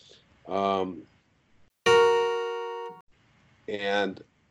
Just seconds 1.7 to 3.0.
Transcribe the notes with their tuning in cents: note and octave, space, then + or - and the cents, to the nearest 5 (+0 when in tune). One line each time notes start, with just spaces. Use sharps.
F#4 +5 A#4 +0